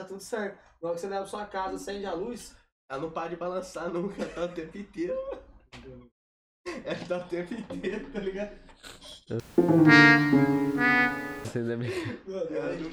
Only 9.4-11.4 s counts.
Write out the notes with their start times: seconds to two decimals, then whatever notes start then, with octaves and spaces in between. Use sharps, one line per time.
9.58 F3
9.68 E3
9.78 D#3
9.87 D3 A#3
10.33 C#3
10.78 B3